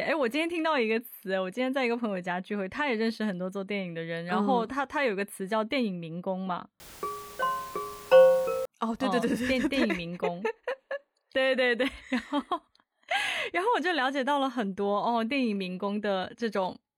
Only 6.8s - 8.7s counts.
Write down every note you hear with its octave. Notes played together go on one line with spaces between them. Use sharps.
G#4
C#5 F5 C6
G#4
C5 F#5 A#5 C#6
A#4